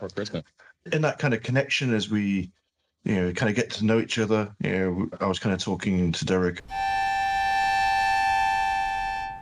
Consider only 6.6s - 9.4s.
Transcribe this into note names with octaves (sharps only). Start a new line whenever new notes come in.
G5 A5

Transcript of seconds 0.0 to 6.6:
Right Christmas. In that kind of connection as we, you know, kind of get to know each other, you know, I was kind of talking to Derek